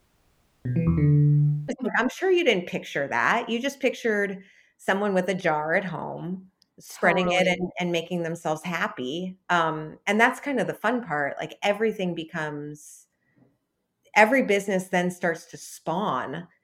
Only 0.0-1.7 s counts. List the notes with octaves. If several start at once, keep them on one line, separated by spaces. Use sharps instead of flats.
B2
E3
E2
D3